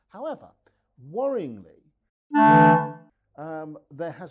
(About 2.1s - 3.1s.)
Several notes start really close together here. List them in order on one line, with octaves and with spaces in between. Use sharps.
D4 A3 D3 E3